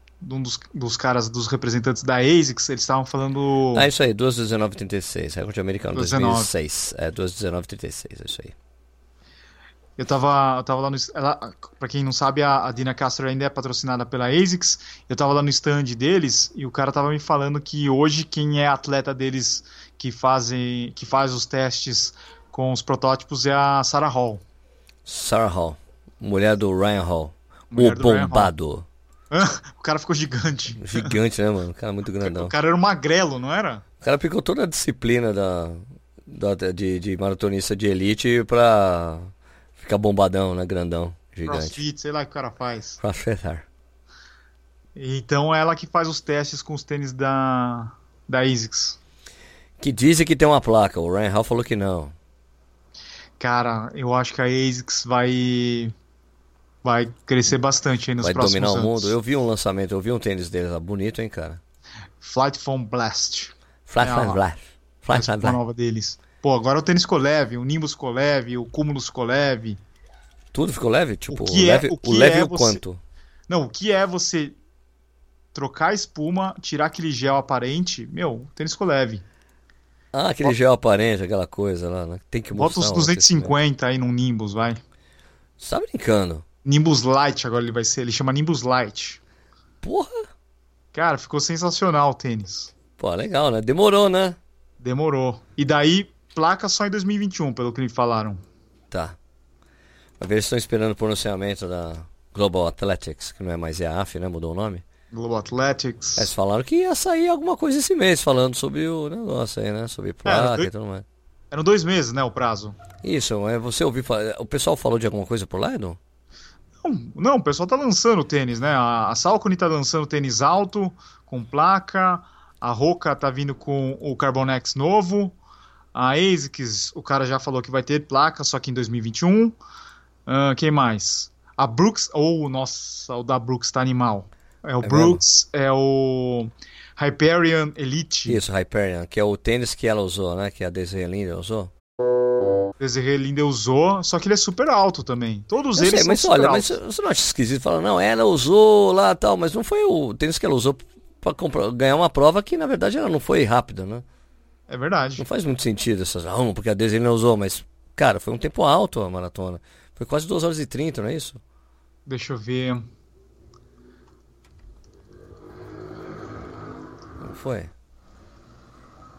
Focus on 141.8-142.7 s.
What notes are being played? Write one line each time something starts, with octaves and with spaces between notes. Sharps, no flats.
B2
G2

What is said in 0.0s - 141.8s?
de um dos, dos caras, dos representantes da ASICS, eles estavam falando... Ah, isso aí, 2,19,36, recorde americano, 2006. É, 2,19,36, é isso aí. Eu tava, eu tava lá no. Ela, pra quem não sabe, a, a Dina Castro ainda é patrocinada pela ASICS. Eu tava lá no stand deles e o cara tava me falando que hoje quem é atleta deles que fazem. que faz os testes com os protótipos é a Sarah Hall. Sarah Hall, mulher do Ryan Hall. Mulher o bombado. o cara ficou gigante. Gigante, né, mano? O cara é muito grandão. O cara era um magrelo, não era? O cara pegou toda a disciplina da, da de, de maratonista de elite pra Fica bombadão, né? Grandão, gigante. Crossfit, sei lá o que o cara faz. Crossfitar. Então é ela que faz os testes com os tênis da, da ASICS. Que dizem que tem uma placa, o Ryan Hall falou que não. Cara, eu acho que a ASICS vai vai crescer bastante aí nos vai próximos anos. Vai dominar o mundo. Eu vi um lançamento, eu vi um tênis deles lá, bonito, hein, cara. Flight Foam Blast. Flight é Foam Blast. Flight Foam Blast. nova deles. Pô, agora o tênis ficou leve, o Nimbus ficou leve, o Cúmulo ficou leve. Tudo ficou leve? Tipo, o, que é, leve, o, que o leve é o você... quanto? Não, o que é você trocar a espuma, tirar aquele gel aparente, meu, o tênis ficou leve. Ah, aquele Bota... gel aparente, aquela coisa lá, né? Tem que mostrar. Bota uns 250 aí no Nimbus, vai. Você tá brincando? Nimbus Light agora ele vai ser, ele chama Nimbus Light. Porra! Cara, ficou sensacional o tênis. Pô, legal, né? Demorou, né? Demorou. E daí, placa só em 2021, pelo que me falaram. Tá. Ver se estão esperando o pronunciamento da Global Athletics, que não é mais EAF, né? Mudou o nome. Global Athletics. Eles falaram que ia sair alguma coisa esse mês, falando sobre o negócio aí, né? Sobre placa é, dois... e tudo mais. Eram dois meses, né, o prazo. Isso, é, você ouviu O pessoal falou de alguma coisa por lá, Edu? Não, não, o pessoal tá lançando tênis, né? A, a Salcone tá lançando tênis alto, com placa. A Roca tá vindo com o Carbonex novo. A ASICS, o cara já falou que vai ter placa, só que em 2021. Uh, quem mais? A Brooks, ou oh, nossa, o da Brooks tá animal. É o é Brooks, mesmo? é o Hyperion Elite. Isso, Hyperion, que é o tênis que ela usou, né? Que a Desiree Linda usou.